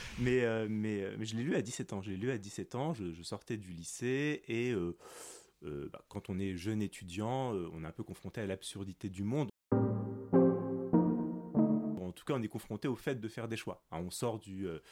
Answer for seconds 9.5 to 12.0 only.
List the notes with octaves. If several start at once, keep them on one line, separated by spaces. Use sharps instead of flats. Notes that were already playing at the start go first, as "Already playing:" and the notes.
A2 G3 C4 G4 A#4
A2 F3 C4 G4 C5
F3 A#3 D#4 A#4
D3 A3 D#4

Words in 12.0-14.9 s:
en tout cas on est confronté au fait de faire des choix. on sort du